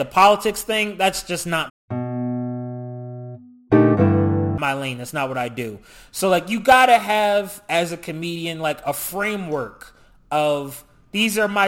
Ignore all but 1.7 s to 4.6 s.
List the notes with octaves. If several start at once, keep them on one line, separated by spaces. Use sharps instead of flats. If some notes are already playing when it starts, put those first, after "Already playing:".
B2
A#2 D3 A3 D4 D#4 G4
G2 D3 E3 A3 E4 G5